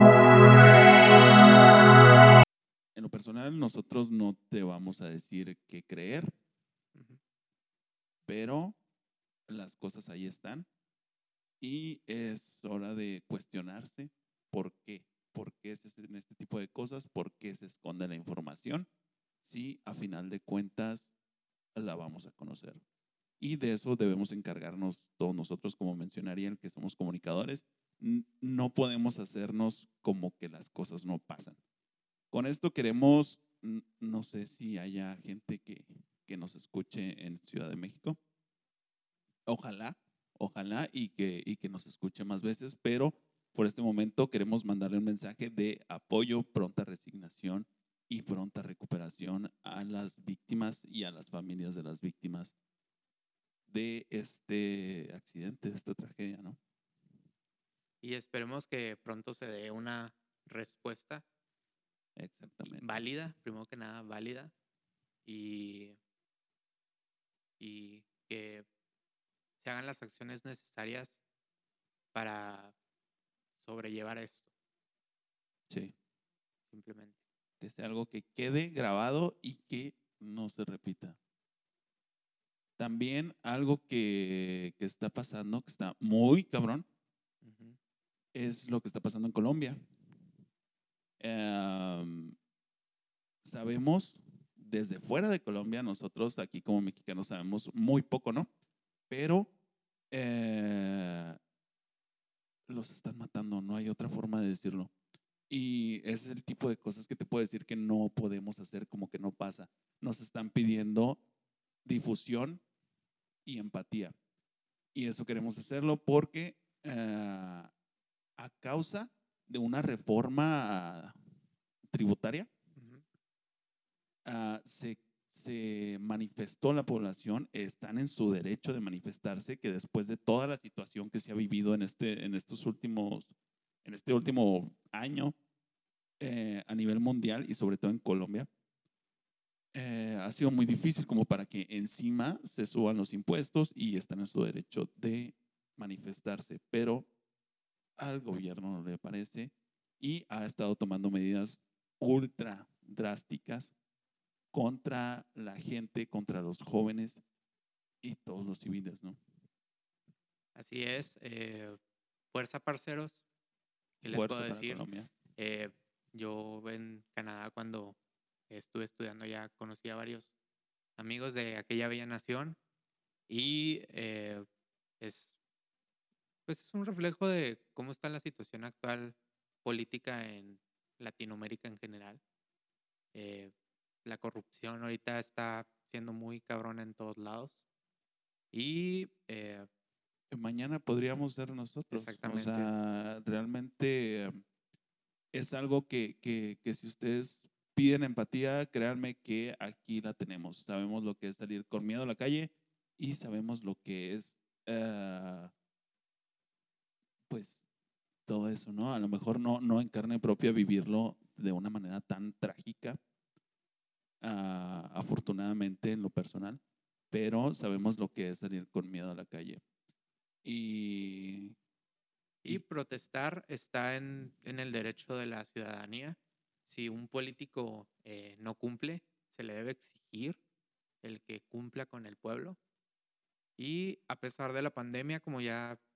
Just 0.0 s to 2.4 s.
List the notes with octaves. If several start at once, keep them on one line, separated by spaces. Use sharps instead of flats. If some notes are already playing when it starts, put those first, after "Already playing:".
Already playing: B2 G#3 E5
F#5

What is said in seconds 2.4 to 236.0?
lo personal, nosotros no te vamos a decir qué creer, pero las cosas ahí están. Y es hora de cuestionarse por qué, por qué se hacen este tipo de cosas, por qué se esconde la información, si a final de cuentas la vamos a conocer. Y de eso debemos encargarnos todos nosotros, como mencionaría que somos comunicadores. No podemos hacernos como que las cosas no pasan. Con esto queremos, no sé si haya gente que, que nos escuche en Ciudad de México. Ojalá, ojalá y que, y que nos escuche más veces, pero por este momento queremos mandarle un mensaje de apoyo, pronta resignación y pronta recuperación a las víctimas y a las familias de las víctimas de este accidente, de esta tragedia, ¿no? Y esperemos que pronto se dé una respuesta Exactamente. válida, primero que nada válida, y, y que se hagan las acciones necesarias para sobrellevar esto. Sí. Simplemente. Que sea algo que quede grabado y que no se repita. También algo que, está pasando, que está muy cabrón, es lo que está pasando en Colombia. Em, sabemos desde fuera de Colombia, nosotros aquí como mexicanos sabemos muy poco, ¿no? Pero eh, los están matando, no hay otra forma de decirlo. Y ese es el tipo de cosas que te puedo decir que no podemos hacer como que no pasa. Nos están pidiendo difusión y empatía. Y eso queremos hacerlo porque eh, a causa de una reforma tributaria ah, se, se manifestó la población, están en su derecho de manifestarse, que después de toda la situación que se ha vivido en, este, en estos últimos, en este último año eh, a nivel mundial y sobre todo en Colombia, eh, ha sido muy difícil como para que encima se suban los impuestos y están en su derecho de manifestarse, pero al gobierno no le parece y ha estado tomando medidas ultra drásticas contra la gente, contra los jóvenes y todos los civiles, ¿no? Así es. Eh, fuerza, parceros. ¿Qué les puedo decir? Eh, yo en Canadá cuando estuve estudiando ya, conocí a varios amigos de aquella bella nación y eh, es, pues es un reflejo de cómo está la situación actual política en Latinoamérica en general. Eh, la corrupción ahorita está siendo muy cabrón en todos lados. Y eh, mañana podríamos ser nosotros. Exactamente. O sea, realmente es algo que, que, que si ustedes piden empatía, créanme que aquí la tenemos. Sabemos lo que es salir con miedo a la calle y sabemos lo que es, eh, pues, todo eso, ¿no? A lo mejor no, no en carne propia vivirlo de una manera tan trágica, ah, afortunadamente en lo personal, pero sabemos lo que es salir con miedo a la calle. Y, y protestar está en, en, el derecho de la ciudadanía. Si un político eh, no cumple, se le debe exigir el que cumpla con el pueblo. Y a pesar de la pandemia, como ya